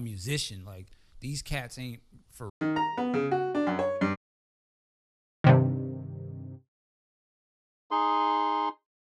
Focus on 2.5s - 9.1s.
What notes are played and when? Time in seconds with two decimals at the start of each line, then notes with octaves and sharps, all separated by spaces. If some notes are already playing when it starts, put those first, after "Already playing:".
2.61 D#3
2.76 A#5
2.97 B3
3.14 C#3
3.31 F#4
3.55 D4
3.67 F#2
3.79 C#5
4.01 G2
5.44 G2 C3 D#3
7.91 D#4 G#4 C6